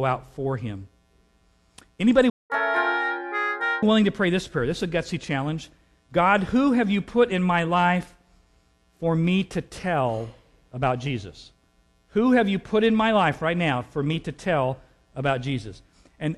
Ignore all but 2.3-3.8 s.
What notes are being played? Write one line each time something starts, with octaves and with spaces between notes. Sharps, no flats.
A3 C#4 A#4
F4 G5 G#5
G#4
A#4 G5